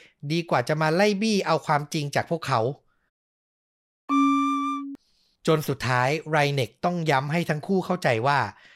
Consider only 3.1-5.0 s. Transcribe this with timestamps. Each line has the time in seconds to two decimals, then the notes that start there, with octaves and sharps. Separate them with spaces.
4.09 C#4 D6